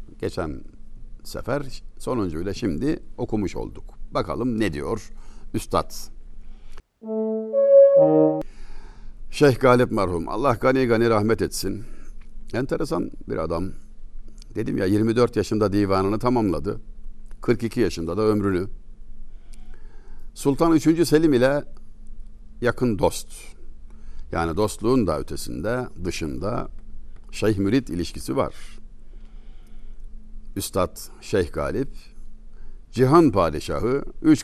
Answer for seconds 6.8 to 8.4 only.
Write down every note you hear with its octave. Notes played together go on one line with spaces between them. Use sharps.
A3
C#5
D#3